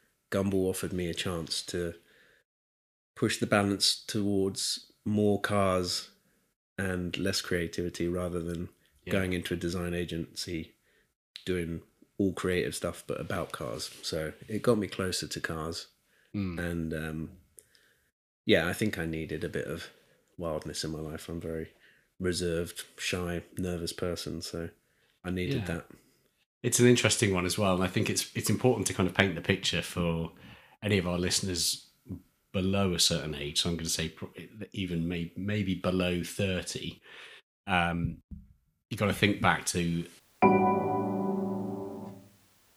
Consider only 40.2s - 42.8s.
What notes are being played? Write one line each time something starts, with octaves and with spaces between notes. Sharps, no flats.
A1 G2 F#4 F#5 B5 D7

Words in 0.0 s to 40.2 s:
Gumball offered me a chance to push the balance towards more cars and less creativity rather than Yeah. going into a design agency doing all creative stuff but about cars. So it got me closer to cars Mm. and um, yeah, I think I needed a bit of wildness in my life. I'm a very reserved, shy, nervous person, so I needed Yeah. that. It's an interesting one as well, and I think it's it's important to kind of paint the picture for any of our listeners below a certain age. So I'm going to say even may, maybe below thirty. Um, you got to think back to